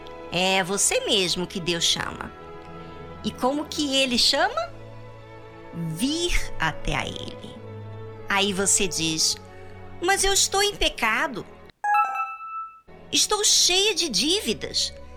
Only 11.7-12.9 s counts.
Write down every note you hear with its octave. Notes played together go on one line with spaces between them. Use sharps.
G#5
E6
G5
E6